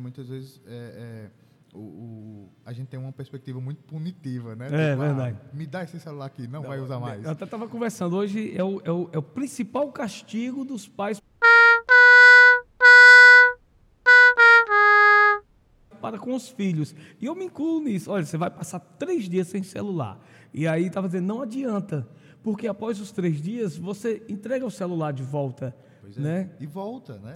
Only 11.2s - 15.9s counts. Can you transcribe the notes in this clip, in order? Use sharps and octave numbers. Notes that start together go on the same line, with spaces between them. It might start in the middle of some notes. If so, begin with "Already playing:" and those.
A#4
B4
B4
B4
A#4
G#4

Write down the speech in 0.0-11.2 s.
Muitas vezes é, é, o, o, a gente tem uma perspectiva muito punitiva, né? É, tipo, verdade. Ah, me dá esse celular aqui, não, não vai usar mais. Eu até estava conversando, hoje é o, é, o, é o principal castigo dos pais